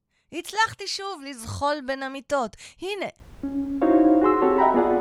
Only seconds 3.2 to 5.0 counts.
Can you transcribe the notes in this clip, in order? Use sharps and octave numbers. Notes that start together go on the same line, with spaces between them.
C#4
D#4 E4 F#4 C5 C#5 F5
F#4 G#4 C6 E6
C4 F#4 G4 A4 C#5
D#5 E5 F#5 G5 A#5 B5
B3 F4 G#4 D5 F#5